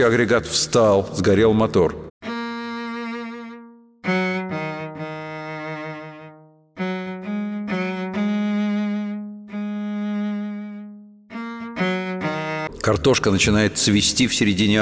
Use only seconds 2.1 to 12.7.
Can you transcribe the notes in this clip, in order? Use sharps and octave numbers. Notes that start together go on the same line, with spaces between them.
A#3
F#3
D#3
D#3
F#3
G#3
F#3
G#3
G#3
A#3
F#3
D#3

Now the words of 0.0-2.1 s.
агрегат встал, сгорел мотор–